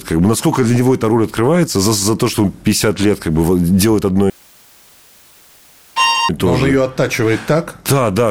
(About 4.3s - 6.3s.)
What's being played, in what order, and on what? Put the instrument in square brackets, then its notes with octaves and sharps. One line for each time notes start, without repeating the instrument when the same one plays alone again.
[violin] A#5 [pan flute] C6